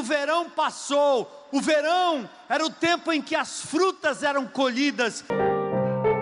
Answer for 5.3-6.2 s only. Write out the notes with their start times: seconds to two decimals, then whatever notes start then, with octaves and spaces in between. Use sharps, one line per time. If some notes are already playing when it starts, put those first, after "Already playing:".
Already playing: D3 G3 C4 A#4 D5
5.39 G4
5.72 C3 G3 C4
6.04 A4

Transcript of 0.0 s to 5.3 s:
verão passou. O verão era o tempo em que as frutas eram colhidas